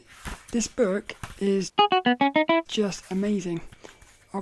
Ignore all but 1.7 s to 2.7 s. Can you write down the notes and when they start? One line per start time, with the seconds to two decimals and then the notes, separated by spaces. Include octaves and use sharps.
1.79 G#4
1.92 F#4
2.06 B3
2.21 C#4
2.36 D#4
2.49 E4